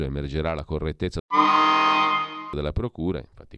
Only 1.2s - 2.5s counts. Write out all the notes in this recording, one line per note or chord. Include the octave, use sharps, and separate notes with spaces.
D#3 C6 D#6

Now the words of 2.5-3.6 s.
della procura, infatti